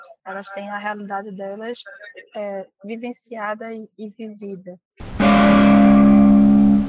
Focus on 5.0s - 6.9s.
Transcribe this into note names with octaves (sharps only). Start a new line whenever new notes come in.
G#3 A3 C#4 C#5 D5 F5